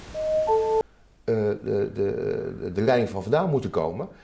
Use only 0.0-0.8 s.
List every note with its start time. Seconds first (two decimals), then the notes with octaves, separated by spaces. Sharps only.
0.14 D#5
0.47 A4 A5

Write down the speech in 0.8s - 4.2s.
de, de, de leiding van vandaan moeten komen.